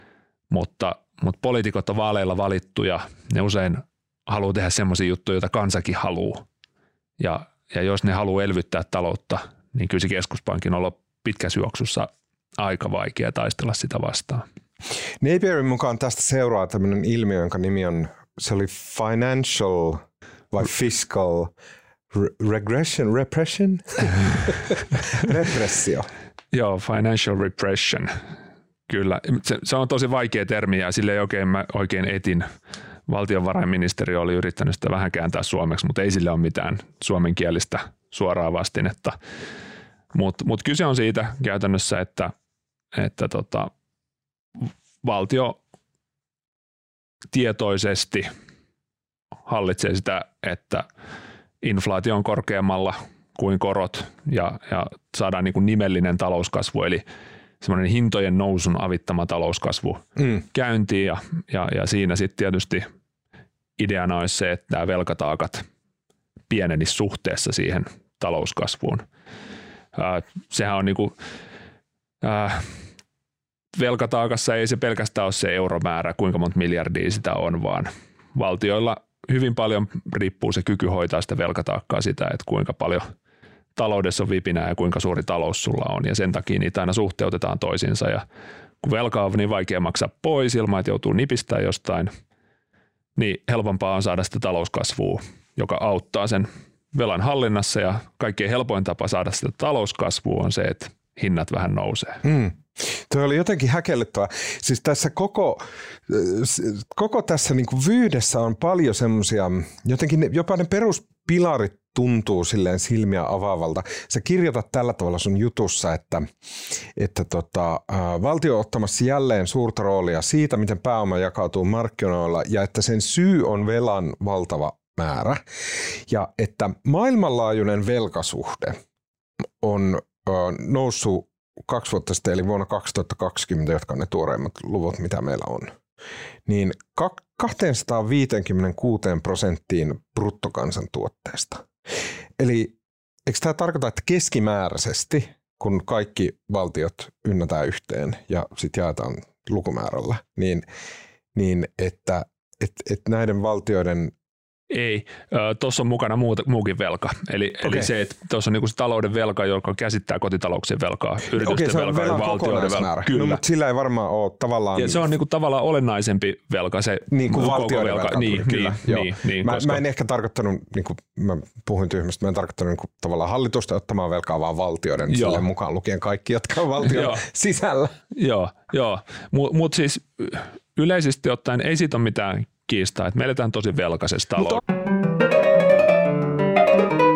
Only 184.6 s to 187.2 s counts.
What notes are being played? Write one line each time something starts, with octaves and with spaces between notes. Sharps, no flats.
F#3
G3
E3
A#3 A#4 C5
C#5 D#5
G3
C#5 D#5
F3
C#5
F#2 D5
D#5
F3 D5 E5
D3
F#2
G3
F#2 D#5 F5
C#5 D#5
G3
G#4 A#4
D#3 A#4
B4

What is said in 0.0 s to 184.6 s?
Mutta, mutta poliitikot on vaaleilla valittu ja ne usein haluaa tehdä semmoisia juttuja, joita kansakin haluaa. Ja, ja jos ne haluaa elvyttää taloutta, niin kyllä se keskuspankin on pitkässä juoksussa aika vaikea taistella sitä vastaan. Napierin mukaan tästä seuraa tämmöinen ilmiö, jonka nimi on, se oli financial vai fiscal regression, repression? Repressio. Joo, financial repression. Kyllä. Se, se, on tosi vaikea termi ja sille ei oikein, mä oikein etin. Valtionvarainministeriö oli yrittänyt sitä vähän kääntää suomeksi, mutta ei sille ole mitään suomenkielistä suoraa vastinetta. Mutta mut kyse on siitä käytännössä, että, että tota, valtio tietoisesti hallitsee sitä, että inflaatio on korkeammalla kuin korot ja, ja saadaan niin kuin nimellinen talouskasvu, eli semmoinen hintojen nousun avittama talouskasvu mm. käyntiin ja, ja, ja siinä sitten tietysti ideana olisi se, että nämä velkataakat pienenisi suhteessa siihen talouskasvuun. Sehän on niin kuin, ää, velkataakassa ei se pelkästään ole se euromäärä, kuinka monta miljardia sitä on, vaan valtioilla hyvin paljon riippuu se kyky hoitaa sitä velkataakkaa sitä, että kuinka paljon taloudessa on vipinää ja kuinka suuri talous sulla on. Ja sen takia niitä aina suhteutetaan toisiinsa. Ja kun velka on niin vaikea maksaa pois ilman, että joutuu nipistää jostain, niin helpompaa on saada sitä talouskasvua, joka auttaa sen velan hallinnassa ja kaikkein helpoin tapa saada sitä talouskasvua on se, että hinnat vähän nousee. Hmm. Tuo oli jotenkin häkellyttävä. Siis tässä koko, koko tässä niin vyydessä on paljon semmoisia, jotenkin jopa ne peruspilarit tuntuu silleen silmiä avaavalta. Sä kirjoitat tällä tavalla sun jutussa, että, että tota, valtio on ottamassa jälleen suurta roolia siitä, miten pääoma jakautuu markkinoilla ja että sen syy on velan valtava määrä ja että maailmanlaajuinen velkasuhde on noussut kaksi vuotta sitten, eli vuonna 2020, jotka on ne tuoreimmat luvut, mitä meillä on, niin 256 prosenttiin bruttokansantuotteesta. Eli eikö tämä tarkoita, että keskimääräisesti, kun kaikki valtiot ynnätään yhteen ja sitten jaetaan lukumäärällä, niin, niin että et, et näiden valtioiden ei, tuossa on mukana muuta, muukin velka. Eli, okay. eli se, että tuossa on niinku se talouden velka, joka käsittää kotitalouksien velkaa, yritysten okay, se on velkaa ja valtioiden velkaa. Kyllä. No, mutta sillä ei varmaan ole tavallaan... Ja se on niinku tavallaan olennaisempi velka, se niin kuin valtioiden velka. velka. Niin, kyllä. Niin, niin, niin, mä, koska... mä, en ehkä tarkoittanut, niin kuin mä puhuin tyhmästä, mä en tarkoittanut niin kuin, tavallaan hallitusta ottamaan velkaa, vaan valtioiden mukaan lukien kaikki, jotka on valtion sisällä. Joo, joo. mutta mut siis yleisesti ottaen ei siitä ole mitään kiistaa, että me eletään tosi velkaisessa taloudessa.